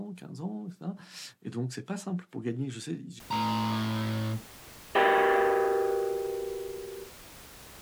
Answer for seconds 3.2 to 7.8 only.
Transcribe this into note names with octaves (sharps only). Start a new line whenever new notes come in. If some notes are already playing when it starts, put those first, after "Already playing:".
A2 A#5
F#4 G4 A#4 B4 D#5 G5